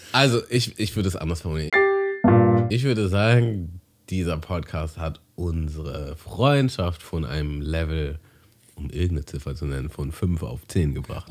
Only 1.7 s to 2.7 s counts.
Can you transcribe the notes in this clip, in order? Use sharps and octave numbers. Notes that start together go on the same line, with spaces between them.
G4 A6 C7
G2 A#2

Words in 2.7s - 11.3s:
Ich würde sagen, dieser Podcast hat unsere Freundschaft von einem Level, um irgendeine Ziffer zu nennen, von 5 auf 10 gebracht.